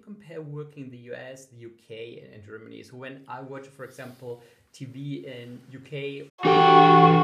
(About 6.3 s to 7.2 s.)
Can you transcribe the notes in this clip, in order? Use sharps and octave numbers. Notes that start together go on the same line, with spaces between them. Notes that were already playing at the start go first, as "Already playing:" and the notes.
E3 D4 F#4 G4 A4 G5